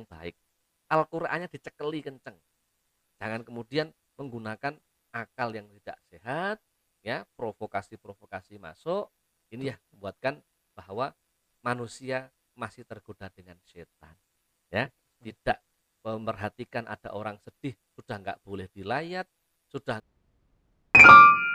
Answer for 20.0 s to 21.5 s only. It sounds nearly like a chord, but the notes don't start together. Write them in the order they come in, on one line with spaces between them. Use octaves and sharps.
D#7 D7 F6 D6